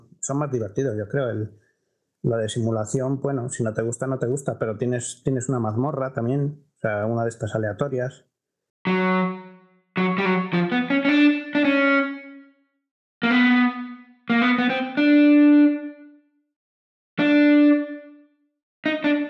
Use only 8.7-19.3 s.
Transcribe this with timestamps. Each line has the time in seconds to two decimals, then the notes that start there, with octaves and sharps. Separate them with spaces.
8.87 F#3
9.97 F#3
10.18 G3
10.25 F#3
10.53 F3
10.72 B3
10.90 C#4
11.05 C#4
11.09 D4
11.55 D4
11.65 C#4
13.23 A#3
13.31 B3
14.30 A#3
14.42 B3
14.58 B3
14.70 C4
14.97 D4
17.19 D4
18.86 D#4
19.04 D4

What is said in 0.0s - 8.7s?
son más divertidos, yo creo. El, la de simulación, bueno, si no te gusta, no te gusta, pero tienes, tienes una mazmorra también, o sea, una de estas aleatorias,